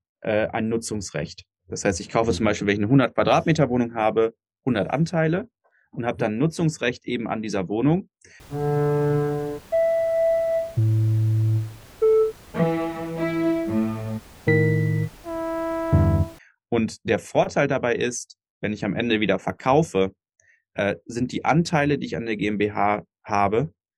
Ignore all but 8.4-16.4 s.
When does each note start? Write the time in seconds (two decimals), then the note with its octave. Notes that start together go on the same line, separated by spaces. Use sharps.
8.54 D3
9.72 E5
10.77 A2
12.02 A4
12.56 E3
13.17 E4
13.67 A2
14.47 A2 D#3 A#4 B6
15.26 E4
15.93 E2 G2 D3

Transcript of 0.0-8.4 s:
äh, ein Nutzungsrecht. Das heißt, ich kaufe zum Beispiel, wenn ich eine 100 Quadratmeter Wohnung habe, 100 Anteile und habe dann Nutzungsrecht eben an dieser Wohnung.